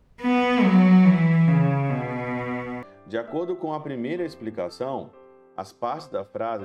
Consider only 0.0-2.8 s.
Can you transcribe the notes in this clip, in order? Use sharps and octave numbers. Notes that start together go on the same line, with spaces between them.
B3
F#3
E3
C#3
B2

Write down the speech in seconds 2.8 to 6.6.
de acordo com a primeira explicação, as partes da frase